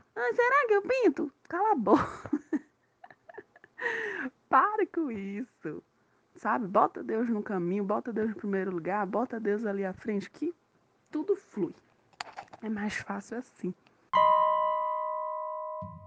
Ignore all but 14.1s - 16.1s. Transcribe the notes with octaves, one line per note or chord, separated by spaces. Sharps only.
D#5 B5 C6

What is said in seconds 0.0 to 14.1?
Ah, será que eu pinto? Cala a boca. para com isso. Sabe? Bota Deus no caminho, bota Deus no primeiro lugar, bota Deus ali à frente, que tudo flui. É mais fácil assim.